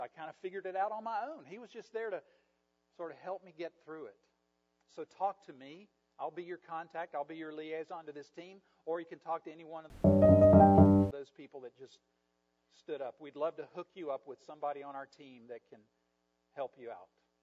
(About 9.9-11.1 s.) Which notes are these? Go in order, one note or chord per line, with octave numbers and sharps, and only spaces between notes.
G2 C#5
D#5
G2
D#5
G2
G5
G2